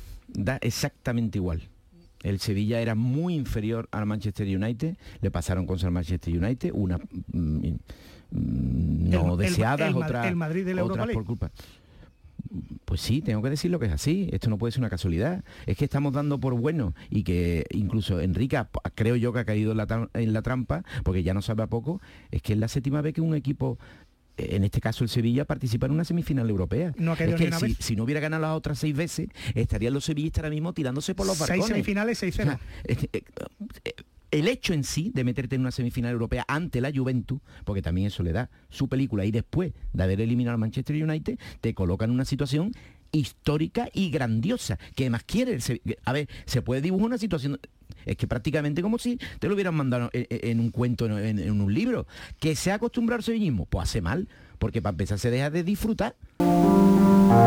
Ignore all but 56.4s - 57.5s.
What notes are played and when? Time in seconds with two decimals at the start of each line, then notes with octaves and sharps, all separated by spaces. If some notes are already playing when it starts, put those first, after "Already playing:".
Already playing: F3 D4
56.63 G3
56.97 G3
57.30 A#2